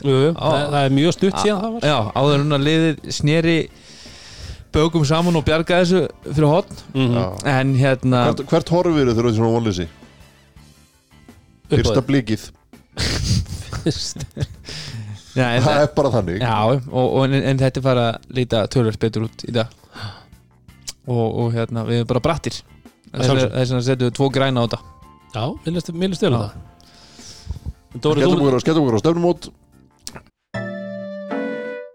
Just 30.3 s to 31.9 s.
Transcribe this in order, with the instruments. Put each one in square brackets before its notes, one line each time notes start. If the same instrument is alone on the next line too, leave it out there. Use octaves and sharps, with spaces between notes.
[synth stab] A#2 E5 A6 [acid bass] G3 [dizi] D5
[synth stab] A3 A#3 C#4 [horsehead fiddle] B4